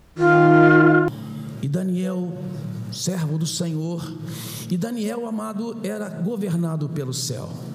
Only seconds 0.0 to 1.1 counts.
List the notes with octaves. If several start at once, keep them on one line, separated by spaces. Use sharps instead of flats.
D#3 F4